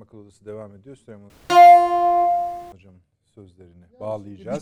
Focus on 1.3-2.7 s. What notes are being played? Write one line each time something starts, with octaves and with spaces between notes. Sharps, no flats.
F4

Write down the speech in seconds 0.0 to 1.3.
Akıl Odası devam ediyor. Süleyman